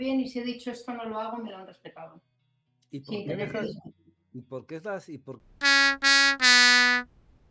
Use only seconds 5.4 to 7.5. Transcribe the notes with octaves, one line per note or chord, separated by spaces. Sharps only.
C#4
C#4
B3